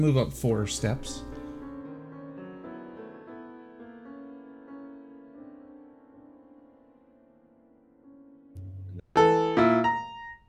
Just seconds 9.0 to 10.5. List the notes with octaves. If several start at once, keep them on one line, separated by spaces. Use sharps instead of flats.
E3 A4
A#2 E4
A#5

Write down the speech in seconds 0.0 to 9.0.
move up four steps. And